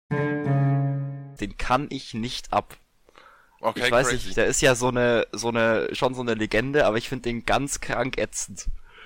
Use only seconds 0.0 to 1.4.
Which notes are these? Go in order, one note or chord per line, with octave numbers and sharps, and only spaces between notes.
D3
C#3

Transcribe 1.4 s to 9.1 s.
Den kann ich nicht ab. Okay, ich weiß crazy. nicht, der ist ja so eine, so eine, schon so eine Legende, aber ich finde den ganz krank ätzend.